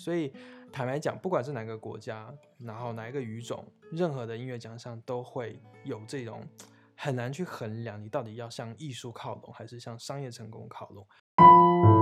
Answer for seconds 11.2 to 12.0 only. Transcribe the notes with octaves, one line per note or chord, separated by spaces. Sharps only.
F3 B5
A2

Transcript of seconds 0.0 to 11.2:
所以坦白讲，不管是哪个国家，然后哪一个语种，任何的音乐奖项都会有这种。很难去衡量你到底要向艺术靠拢，还是向商业成功靠拢，